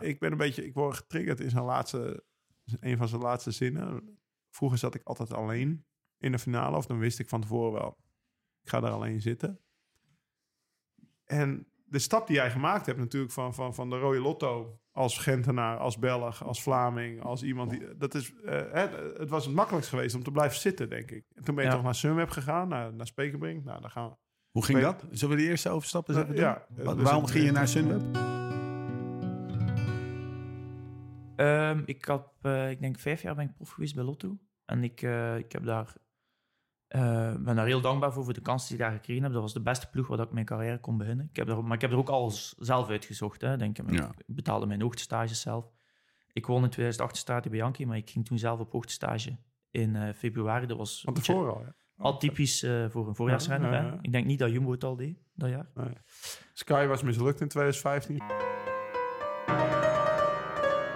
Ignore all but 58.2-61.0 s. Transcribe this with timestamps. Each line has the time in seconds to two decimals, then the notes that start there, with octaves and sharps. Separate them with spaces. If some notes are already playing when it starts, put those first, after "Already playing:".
Already playing: G#2
58.30 C5
58.40 B4
58.67 C5
58.94 B4
59.21 D5
59.48 C2 C3 D#3 F#3 D5
59.59 D#5
59.72 D5
59.83 D#5
59.95 D5
60.06 D#5
60.18 D5
60.56 D5
60.63 C#5
60.70 D5